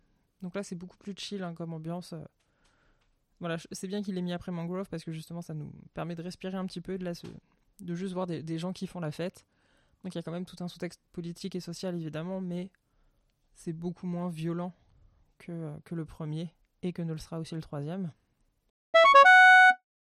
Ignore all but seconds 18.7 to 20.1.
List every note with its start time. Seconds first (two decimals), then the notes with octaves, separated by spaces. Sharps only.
18.95 E5
19.05 C#6
19.15 C#5
19.25 F#5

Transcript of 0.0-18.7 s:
Donc là, c'est beaucoup plus chill hein, comme ambiance. Euh. Voilà, c'est bien qu'il ait mis après Mangrove parce que justement, ça nous permet de respirer un petit peu, de, de juste voir des gens qui font la fête. Donc il y a quand même tout un sous-texte politique et social évidemment, mais c'est beaucoup moins violent que, le premier et que ne le sera aussi le troisième.